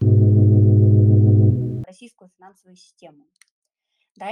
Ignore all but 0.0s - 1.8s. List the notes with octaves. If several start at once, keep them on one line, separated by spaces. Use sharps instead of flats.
G#2 B2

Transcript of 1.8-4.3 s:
российскую финансовую систему. Да,